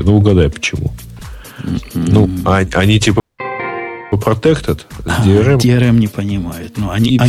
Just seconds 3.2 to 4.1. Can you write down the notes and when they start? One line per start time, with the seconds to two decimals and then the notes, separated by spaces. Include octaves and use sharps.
3.40 G4 C5
3.60 F4 A#4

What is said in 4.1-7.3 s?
protected. DRM. DRM не понимает. Ну, они, а